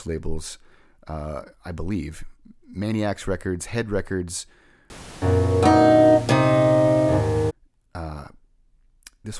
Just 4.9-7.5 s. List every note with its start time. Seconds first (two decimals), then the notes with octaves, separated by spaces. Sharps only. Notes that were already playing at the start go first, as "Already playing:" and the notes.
5.22 F#2 A#2 B3
5.63 D2 D#4 E6 G6
6.29 C3 D#4
7.08 D#2 G#2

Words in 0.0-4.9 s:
labels, uh, I believe, Maniacs Records, Head Records.